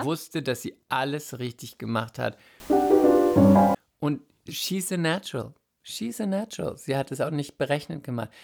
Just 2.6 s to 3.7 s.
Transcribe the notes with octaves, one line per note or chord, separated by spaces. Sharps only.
D4 G4 F#5
D#4 F#4 G4 B4
D4 F4 G4 B4
G2 C#4 D4 C#5
C5 D5 F5 G5 G#5 B5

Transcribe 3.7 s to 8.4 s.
Und she's a natural. She's a natural. Sie hat es auch nicht berechnet gemacht.